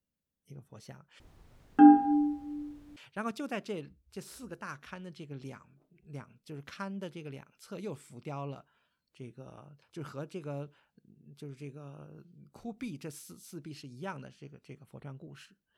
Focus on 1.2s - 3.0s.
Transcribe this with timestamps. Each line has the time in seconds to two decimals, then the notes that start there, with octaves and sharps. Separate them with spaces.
1.79 D4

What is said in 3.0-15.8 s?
然后就在这这四个大龛的这个两两就是龛的这个两侧又浮雕了。这个就是和这个就是这个窟壁这四四壁是一样的，这个这个佛传故事